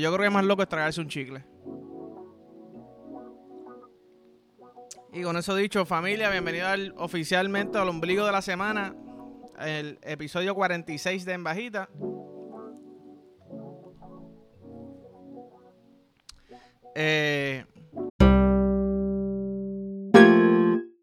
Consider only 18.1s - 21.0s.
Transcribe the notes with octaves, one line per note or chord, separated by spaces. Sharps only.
C2 G3
F3 A3 A#3 G4 G#6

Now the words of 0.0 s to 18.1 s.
Yo creo que más loco es tragarse un chicle. Y con eso dicho, familia, bienvenido al, oficialmente al ombligo de la semana. El episodio 46 de En Eh,